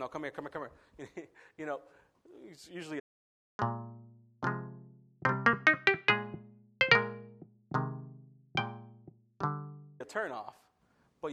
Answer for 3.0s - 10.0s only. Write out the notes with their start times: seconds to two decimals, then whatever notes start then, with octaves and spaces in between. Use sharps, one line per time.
3.59 A#2 G#3
4.43 C3 F3 G#3
5.25 C3 G3 C4
5.46 A#3
5.67 D#4
5.87 G4
6.08 A#2 G#3 G#4
6.81 C5
6.91 A#2 G#3 A#4
7.74 C3 D#3 G#3
8.57 A#2 G#3 G5
9.40 D3 G3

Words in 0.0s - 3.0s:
No, come here, come here, come here. you know, it's usually